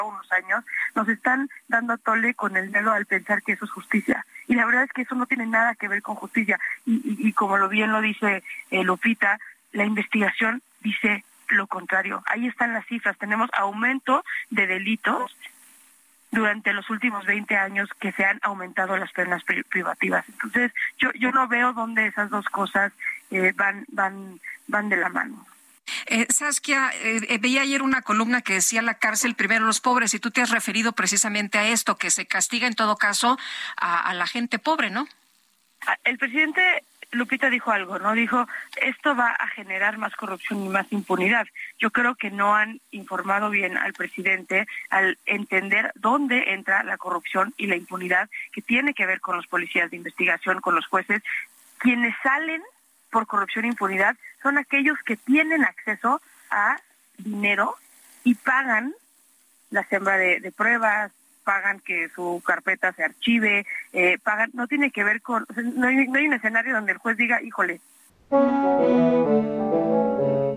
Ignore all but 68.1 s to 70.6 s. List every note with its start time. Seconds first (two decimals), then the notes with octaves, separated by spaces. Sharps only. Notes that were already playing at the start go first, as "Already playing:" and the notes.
68.33 B3 C#4
68.48 C#4
68.64 F#3
68.79 E3 B3
68.95 E3
69.10 E3
69.25 D3 A3
69.42 D3
69.57 G3
69.72 E3 A3
69.88 C#4
70.04 G2
70.19 C#3 A3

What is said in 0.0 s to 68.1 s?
unos años, nos están dando a tole con el melo al pensar que eso es justicia. Y la verdad es que eso no tiene nada que ver con justicia. Y, como lo bien lo dice eh, Lupita, la investigación dice lo contrario. Ahí están las cifras. Tenemos aumento de delitos durante los últimos 20 años que se han aumentado las penas privativas. Entonces, yo yo no veo dónde esas dos cosas eh, van van van de la mano. Eh, Saskia, eh, eh, veía ayer una columna que decía la cárcel primero los pobres y tú te has referido precisamente a esto, que se castiga en todo caso a la gente pobre, ¿no? Ah, el presidente Lupita dijo algo, ¿no? Dijo, esto va a generar más corrupción y más impunidad. Yo creo que no han informado bien al presidente al entender dónde entra la corrupción y la impunidad que tiene que ver con los policías de investigación, con los jueces. Quienes salen por corrupción e impunidad son aquellos que tienen acceso a dinero y pagan la sembra de pruebas, pagan que su carpeta se archive, eh, pagan, no tiene que ver con, no hay, no hay un escenario donde el juez diga, híjole,